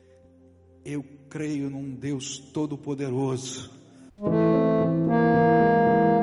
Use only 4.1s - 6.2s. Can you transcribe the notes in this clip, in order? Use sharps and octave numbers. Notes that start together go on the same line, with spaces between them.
G#3
E3 A3
C4
E3
E3 A#3
E3
G#3
E3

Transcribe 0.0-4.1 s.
Eu creio num Deus Todo-Poderoso